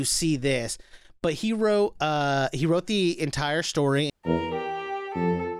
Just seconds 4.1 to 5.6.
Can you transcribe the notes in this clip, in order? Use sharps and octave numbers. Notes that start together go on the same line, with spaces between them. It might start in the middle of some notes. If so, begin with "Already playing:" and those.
E2 A#4
G4
F2 A4